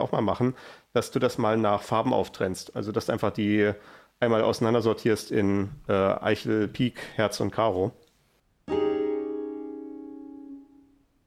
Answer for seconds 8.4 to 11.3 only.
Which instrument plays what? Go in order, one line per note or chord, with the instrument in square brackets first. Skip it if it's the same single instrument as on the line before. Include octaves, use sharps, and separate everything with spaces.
[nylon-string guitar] C#4 D#4 G4 G#4